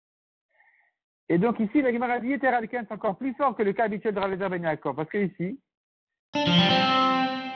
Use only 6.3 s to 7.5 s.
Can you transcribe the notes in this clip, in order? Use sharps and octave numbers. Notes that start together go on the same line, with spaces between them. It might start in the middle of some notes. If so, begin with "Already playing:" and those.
D4
F3
G3
C4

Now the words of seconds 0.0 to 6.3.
Et donc ici, la Gemara dit c'est encore plus fort que le cas habituel de Ravezer Ben. Parce que ici,